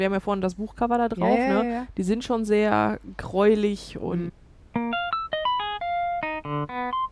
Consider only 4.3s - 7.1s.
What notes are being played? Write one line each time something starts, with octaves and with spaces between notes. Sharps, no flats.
A#3
F5
E6
D#5
B5
G#4
F5
D#4
D3
B3
C6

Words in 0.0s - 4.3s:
Wir haben ja vorhin das Buchcover da ja, drauf, ja, ne? ja. Die sind schon sehr gräulich und, Mhm.